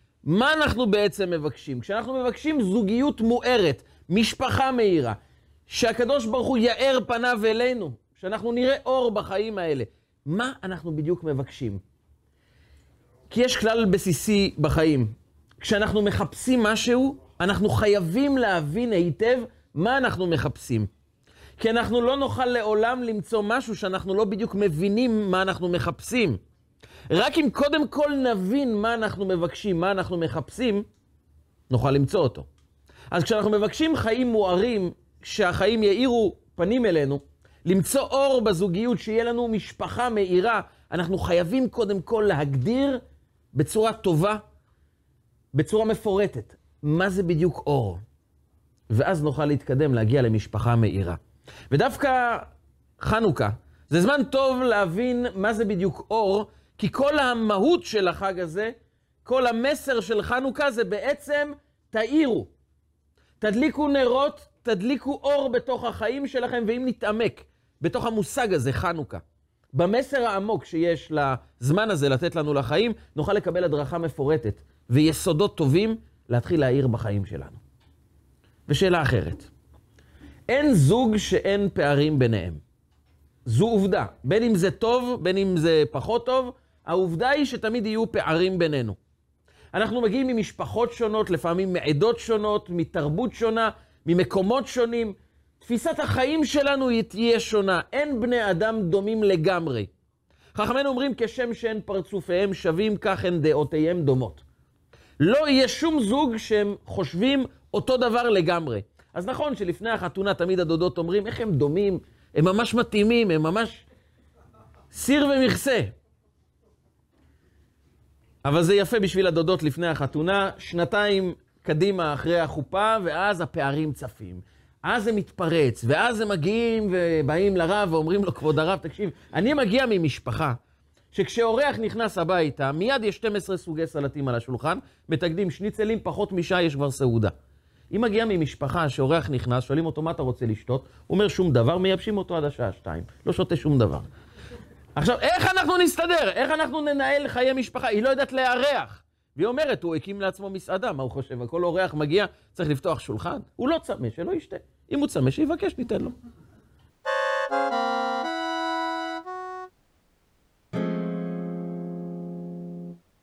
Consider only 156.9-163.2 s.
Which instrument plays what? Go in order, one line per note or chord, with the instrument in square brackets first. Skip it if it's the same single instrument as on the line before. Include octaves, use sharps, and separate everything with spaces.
[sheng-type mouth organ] C5 C#5 D#5 A5 F#6
C#4 G#4 C5 F5
A#3 C4 F5 B5
E4 F#5 B5
F#4
[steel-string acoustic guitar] F3 G#3 A3 C4 C#4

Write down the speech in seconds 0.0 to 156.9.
מה אנחנו בעצם מבקשים? כשאנחנו מבקשים זוגיות מוארת, משפחה מאירה, שהקדוש ברוך הוא יאר פניו אלינו, שאנחנו נראה אור בחיים האלה, מה אנחנו בדיוק מבקשים? כי יש כלל בסיסי בחיים. כשאנחנו מחפשים משהו, אנחנו חייבים להבין היטב מה אנחנו מחפשים. כי אנחנו לא נוכל לעולם למצוא משהו שאנחנו לא בדיוק מבינים מה אנחנו מחפשים. רק אם קודם כל נבין מה אנחנו מבקשים, מה אנחנו מחפשים, נוכל למצוא אותו. אז כשאנחנו מבקשים חיים מוארים, שהחיים יאירו פנים אלינו, למצוא אור בזוגיות, שיהיה לנו משפחה מאירה, אנחנו חייבים קודם כל להגדיר בצורה טובה, בצורה מפורטת, מה זה בדיוק אור. ואז נוכל להתקדם, להגיע למשפחה מאירה. ודווקא חנוכה, זה זמן טוב להבין מה זה בדיוק אור, כי כל המהות של החג הזה, כל המסר של חנוכה זה בעצם תאירו. תדליקו נרות, תדליקו אור בתוך החיים שלכם, ואם נתעמק בתוך המושג הזה, חנוכה, במסר העמוק שיש לזמן הזה לתת לנו לחיים, נוכל לקבל הדרכה מפורטת ויסודות טובים להתחיל להאיר בחיים שלנו. ושאלה אחרת, אין זוג שאין פערים ביניהם. זו עובדה. בין אם זה טוב, בין אם זה פחות טוב, העובדה היא שתמיד יהיו פערים בינינו. אנחנו מגיעים ממשפחות שונות, לפעמים מעדות שונות, מתרבות שונה, ממקומות שונים. תפיסת החיים שלנו היא תהיה שונה. אין בני אדם דומים לגמרי. חכמינו אומרים, כשם שאין פרצופיהם שווים, כך הן דעותיהם דומות. לא יהיה שום זוג שהם חושבים אותו דבר לגמרי. אז נכון שלפני החתונה תמיד הדודות אומרים, איך הם דומים, הם ממש מתאימים, הם ממש סיר ומכסה. אבל זה יפה בשביל הדודות לפני החתונה, שנתיים קדימה אחרי החופה, ואז הפערים צפים. אז זה מתפרץ, ואז הם מגיעים ובאים לרב ואומרים לו, כבוד הרב, תקשיב, אני מגיע ממשפחה שכשאורח נכנס הביתה, מיד יש 12 סוגי סלטים על השולחן, מתקדים שניצלים, פחות משעה יש כבר סעודה. אם מגיע ממשפחה שאורח נכנס, שואלים אותו מה אתה רוצה לשתות, הוא אומר שום דבר, מייבשים אותו עד השעה שתיים, לא שותה שום דבר. עכשיו, איך אנחנו נסתדר? איך אנחנו ננהל חיי משפחה? היא לא יודעת לארח. והיא אומרת, הוא הקים לעצמו מסעדה, מה הוא חושב? הכל אורח מגיע, צריך לפתוח שולחן? הוא לא צמא, שלא ישתה. אם הוא צמא, שיבקש, ניתן לו.